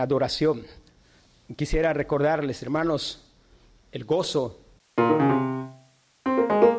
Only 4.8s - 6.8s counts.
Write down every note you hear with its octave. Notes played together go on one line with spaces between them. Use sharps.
A#2
D#3
C#3
C3
C4
A#3
G#3
A#3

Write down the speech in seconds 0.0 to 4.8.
adoración. Quisiera recordarles, hermanos, el gozo